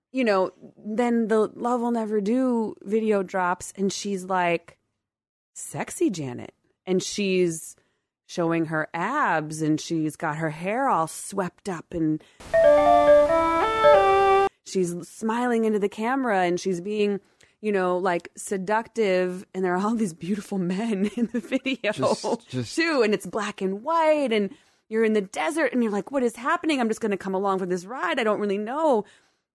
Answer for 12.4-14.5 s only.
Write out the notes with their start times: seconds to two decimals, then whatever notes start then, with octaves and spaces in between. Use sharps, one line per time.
12.54 E5
12.63 D4 D5
12.78 G5
12.86 F5
13.07 D5
13.29 E4 E5
13.62 A4
13.84 D5
13.94 G4 C#5